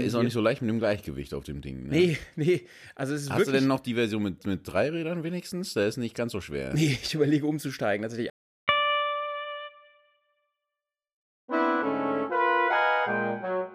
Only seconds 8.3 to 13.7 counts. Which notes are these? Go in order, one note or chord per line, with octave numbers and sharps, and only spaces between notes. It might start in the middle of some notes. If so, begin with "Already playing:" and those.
D5
B3 C4 D4 E4 B4
G#2 D3 A3 C#4
F4 A#4 B4
B4 D#5 F5 F#5 G#5 A#5
A#2 G#3 G5
F#3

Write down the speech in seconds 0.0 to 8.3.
Er ist auch nicht so leicht mit dem Gleichgewicht auf dem Ding. Ne? Nee, nee. Also es ist Hast du wirklich. denn noch die Version mit, mit drei Rädern wenigstens? Der ist nicht ganz so schwer. Nee, ich überlege umzusteigen tatsächlich.